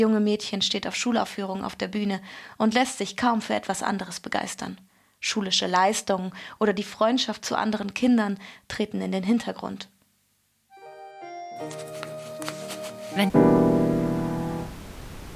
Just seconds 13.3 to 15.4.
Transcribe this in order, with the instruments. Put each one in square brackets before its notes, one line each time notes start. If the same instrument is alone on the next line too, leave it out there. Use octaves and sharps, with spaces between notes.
[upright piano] B2 E3 G3 A#3 D4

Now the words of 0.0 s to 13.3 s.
junge Mädchen steht auf Schulaufführungen auf der Bühne und lässt sich kaum für etwas anderes begeistern. Schulische Leistungen oder die Freundschaft zu anderen Kindern treten in den Hintergrund. Wenn